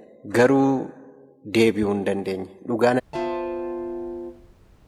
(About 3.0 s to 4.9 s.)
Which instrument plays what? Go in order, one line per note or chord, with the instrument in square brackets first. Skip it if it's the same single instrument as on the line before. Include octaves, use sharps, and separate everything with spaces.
[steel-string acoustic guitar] B3 F4 C5 E5 A5